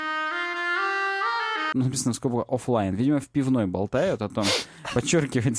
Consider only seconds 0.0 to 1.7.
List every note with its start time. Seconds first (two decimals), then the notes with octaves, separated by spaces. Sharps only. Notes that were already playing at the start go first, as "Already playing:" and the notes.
Already playing: D#4
0.31 F4
0.55 F4
0.79 G4
1.25 A#4
1.40 A4
1.56 D#4